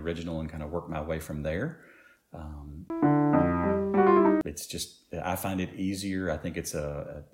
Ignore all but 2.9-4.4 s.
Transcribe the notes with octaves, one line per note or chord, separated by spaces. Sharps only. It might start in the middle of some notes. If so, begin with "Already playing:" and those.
Already playing: E4
D3
F2
G3
G3 F#4
F4
E4
D#4